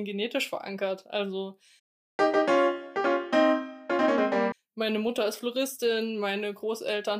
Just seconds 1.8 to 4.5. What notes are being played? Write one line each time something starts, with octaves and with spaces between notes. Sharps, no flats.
D#4 G4
D#4 G4
C#4 F4
G4
C#4 F4
C4 D#4
C#4 F4
C4 D#4
A#3 C#4
G#3 C4
G3 A#3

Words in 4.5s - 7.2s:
meine Mutter ist Floristin, meine Großeltern